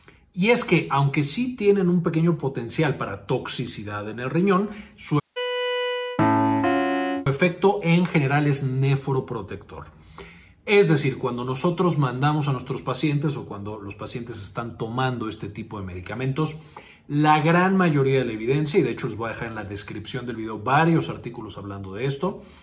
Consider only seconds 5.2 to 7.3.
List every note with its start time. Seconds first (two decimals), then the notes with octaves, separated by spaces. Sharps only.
5.37 B4
6.19 A2 C#4
6.64 F#3 F4